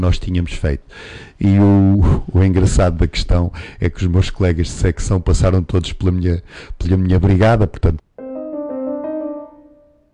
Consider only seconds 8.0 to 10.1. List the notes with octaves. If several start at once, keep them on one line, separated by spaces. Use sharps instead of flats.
C4 C5
D#4 D#5
D4 D5
C4 C5
D4 D5
D#4 D#5
D4 D5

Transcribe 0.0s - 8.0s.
nós tínhamos feito. E o, o, engraçado da questão é que os meus colegas de secção passaram todos pela minha, pela minha brigada, portanto,